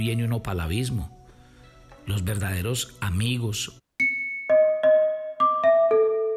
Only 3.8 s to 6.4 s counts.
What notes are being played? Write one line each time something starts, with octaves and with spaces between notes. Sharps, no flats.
C#7
D#5
D#5
D6
E5
A4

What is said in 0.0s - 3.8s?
bien y uno para el abismo. Los verdaderos amigos,